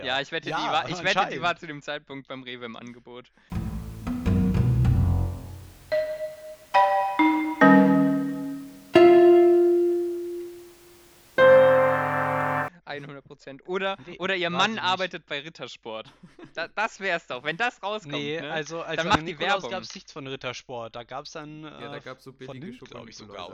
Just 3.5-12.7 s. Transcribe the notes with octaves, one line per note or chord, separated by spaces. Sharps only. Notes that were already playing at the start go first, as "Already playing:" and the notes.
A1 A2
B3
G#1 F#2
C2 B2
F1
D#5
D5 G5 B5
D#4
D#3 G3 C#4 B4
F4 E5
G#2 D3 C4 C5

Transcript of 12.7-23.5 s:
100%. Oder, Nee, oder ihr Mann arbeitet bei Rittersport. Da, das wär's doch, wenn das rauskommt. Nee, ne? also, also Dann an macht die Werbung. gab es nichts von Rittersport. Da gab es dann. Ja, da äh, gab es so von billige ich, sogar, oder?